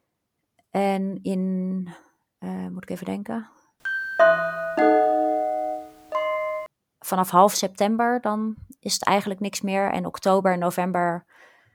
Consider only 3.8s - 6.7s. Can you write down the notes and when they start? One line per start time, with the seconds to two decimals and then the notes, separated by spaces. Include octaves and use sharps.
3.85 G6
4.19 E5 C6 D#6 F#6
4.77 D#4 A4 D#5 F#5
6.12 D#5 C6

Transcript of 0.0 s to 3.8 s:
En in, moet ik even denken,